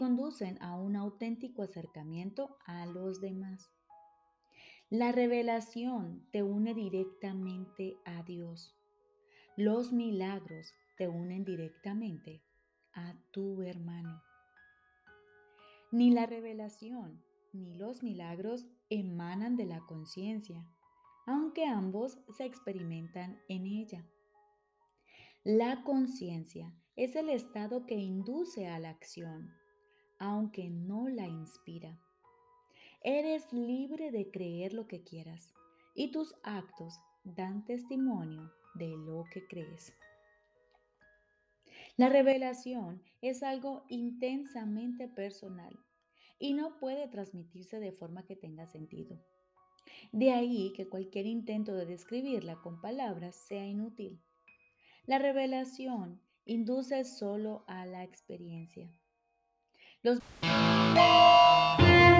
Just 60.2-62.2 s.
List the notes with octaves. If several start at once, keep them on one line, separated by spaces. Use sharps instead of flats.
A2 E3
E5 F5 G#5 B5 C6
F#2 C3 F4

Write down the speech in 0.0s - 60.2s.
conducen a un auténtico acercamiento a los demás. La revelación te une directamente a Dios. Los milagros te unen directamente a tu hermano. Ni la revelación ni los milagros emanan de la conciencia aunque ambos se experimentan en ella. La conciencia es el estado que induce a la acción, aunque no la inspira. Eres libre de creer lo que quieras y tus actos dan testimonio de lo que crees. La revelación es algo intensamente personal y no puede transmitirse de forma que tenga sentido. De ahí que cualquier intento de describirla con palabras sea inútil. La revelación induce solo a la experiencia. Los